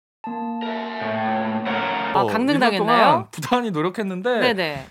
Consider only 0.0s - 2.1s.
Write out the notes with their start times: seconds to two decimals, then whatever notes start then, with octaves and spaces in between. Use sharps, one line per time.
0.24 A#3 A5
0.62 A#4 E5
1.01 A2
1.25 C#2
1.67 A3 C#4 A#4 C#5 F#5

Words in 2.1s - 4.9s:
아, 강등당했나요? 부단히 노력했는데 네네.